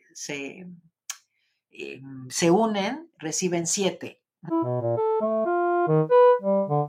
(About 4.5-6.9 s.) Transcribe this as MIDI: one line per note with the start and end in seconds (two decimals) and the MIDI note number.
4.51 4.62 64
4.64 4.79 47
4.81 4.95 46
4.97 5.21 69
5.22 5.44 57
5.46 5.83 65
5.88 6.02 51
6.11 6.32 71
6.42 6.63 55
6.69 6.82 50